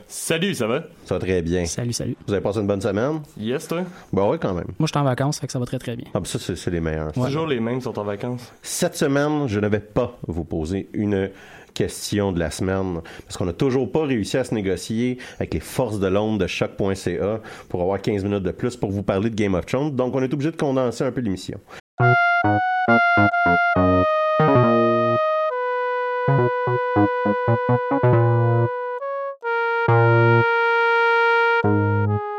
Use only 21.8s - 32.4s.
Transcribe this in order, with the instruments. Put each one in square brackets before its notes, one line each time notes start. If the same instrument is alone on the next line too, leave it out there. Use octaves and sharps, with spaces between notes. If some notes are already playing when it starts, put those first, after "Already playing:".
[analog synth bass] B2 [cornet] F5
[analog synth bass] G#2 [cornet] F#5
[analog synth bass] A#2 [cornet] F5
[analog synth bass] G#2
[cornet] F5
[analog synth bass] F2
[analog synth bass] F#2 [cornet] D#5
[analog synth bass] D#3
C#3
B2
A#2
[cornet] B4
[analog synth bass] C#3
B2
B2
G#2
G#2
A#2
B2
C#3
B2
A#2
[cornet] C#5
A#4
[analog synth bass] A#2 [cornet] A#4
[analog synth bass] G#2 [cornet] A#4
[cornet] G#4